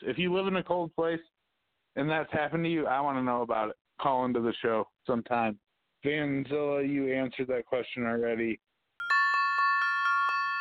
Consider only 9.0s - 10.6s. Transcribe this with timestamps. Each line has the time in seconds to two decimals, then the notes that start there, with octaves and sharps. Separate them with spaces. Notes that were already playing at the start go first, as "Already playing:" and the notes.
Already playing: F6
9.10 C#6 A6
9.34 C#6
9.58 C#6
9.82 F6
10.05 F6
10.29 C#6